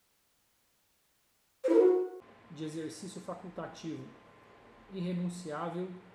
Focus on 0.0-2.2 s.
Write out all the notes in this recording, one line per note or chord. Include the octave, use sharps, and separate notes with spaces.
C5
E4
A#4
F#4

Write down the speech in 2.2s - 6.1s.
de exercício facultativo, irrenunciável